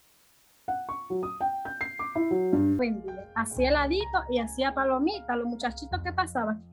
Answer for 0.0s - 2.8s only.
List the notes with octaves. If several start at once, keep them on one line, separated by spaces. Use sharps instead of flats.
F#5
C#6
F#3
D#6
G5
G6
C7
D6
E4
F#3
G2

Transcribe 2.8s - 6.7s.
vendía. Hacía heladito y hacía palomitas, los muchachitos que pasaban.